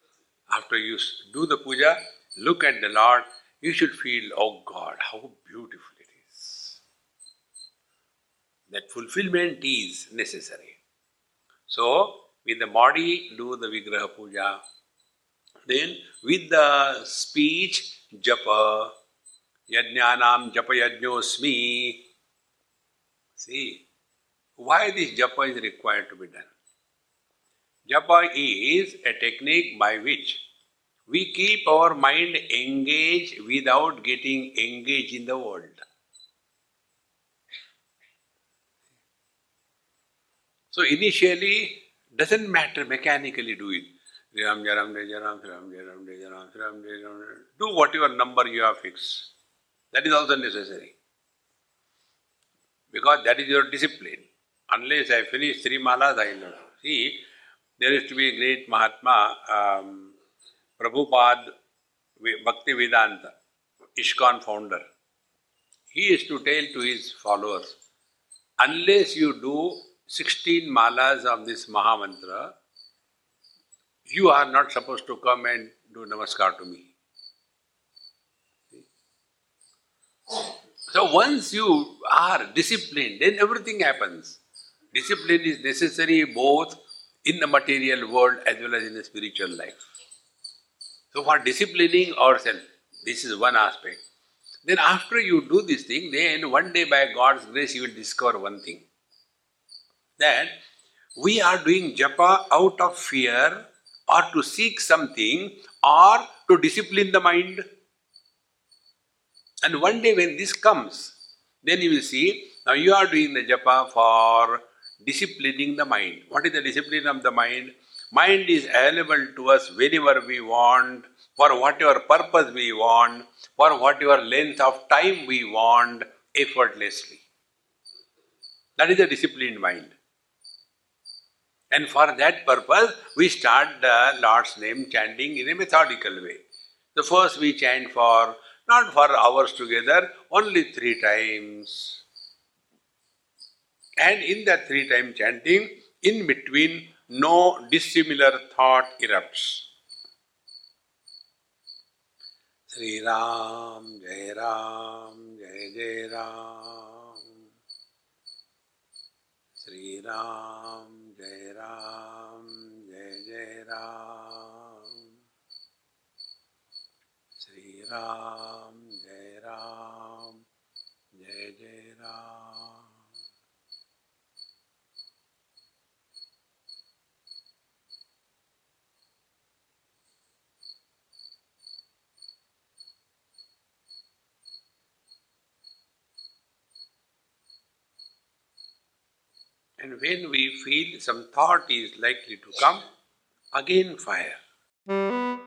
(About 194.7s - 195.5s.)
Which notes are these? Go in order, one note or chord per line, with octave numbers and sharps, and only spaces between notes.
G3
B3